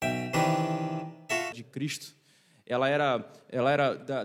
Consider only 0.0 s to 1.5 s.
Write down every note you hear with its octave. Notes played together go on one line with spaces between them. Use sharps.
B1 E5 G5
C3 D#3 E3 D4 B4
F4 F#4 A4 E5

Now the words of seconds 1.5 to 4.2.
de Cristo. Ela era, ela era da,